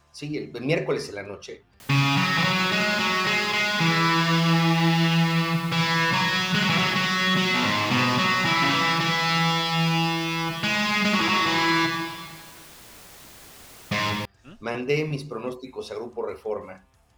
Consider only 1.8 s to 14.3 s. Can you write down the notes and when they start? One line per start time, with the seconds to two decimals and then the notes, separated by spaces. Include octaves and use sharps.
1.90 C#3
2.17 F#3
2.38 E3
2.44 F#3
2.72 G#3
2.99 F#3
3.27 G#3
3.53 G#3
3.81 E3
5.72 E3
6.13 F#3
6.55 G#3
6.62 F#3
6.70 E3
6.78 F#3
6.95 F#3
7.37 F#3
7.54 B2
7.63 G#2
7.91 B2
8.18 F#3
8.45 E3
8.62 C#3
8.72 E3
9.00 E3
10.64 G#3
11.05 G#3
11.13 F#3
11.21 E3
11.29 F#3
11.46 E3
13.92 G#2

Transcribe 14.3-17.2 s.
¿Mm? mandé mis pronósticos a Grupo Reforma